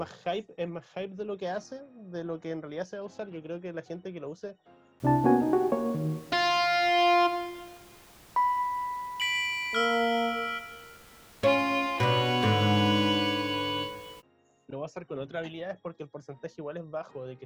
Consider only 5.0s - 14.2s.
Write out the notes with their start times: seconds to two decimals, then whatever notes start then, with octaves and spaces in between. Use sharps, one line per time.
5.02 C2 C3 D4 E4 A5
5.24 A#3 B3 C#4 F#4 G#5
5.42 D#4
5.53 F#4 G4
5.72 A#3 C#5
5.95 D#3
6.33 F4
8.36 B5
9.20 B6 D7 F#7
9.75 A#3 E6 F6
11.43 C#4 F4
12.00 B2 D4 B4 C#5
12.43 G#2 D3